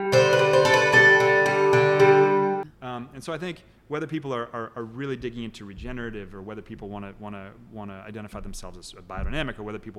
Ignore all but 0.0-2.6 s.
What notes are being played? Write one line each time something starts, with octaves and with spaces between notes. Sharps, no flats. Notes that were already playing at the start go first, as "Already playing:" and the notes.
Already playing: G3
D3 C5
B4
G3
C5
D3 A4
B4
G3 A4
D3
G3
D3
G3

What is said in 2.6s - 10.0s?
Um, and so I think whether people are, are, are, really digging into regenerative or whether people want to want to want to identify themselves as biodynamic or whether people